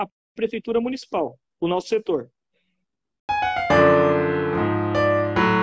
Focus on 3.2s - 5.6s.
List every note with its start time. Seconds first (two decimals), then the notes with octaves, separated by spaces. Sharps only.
3.29 G#5
3.42 F#5
3.56 F5
3.70 F#2 D3 F3 D5
4.53 G#2 F3
4.95 D5
5.36 A2 F#3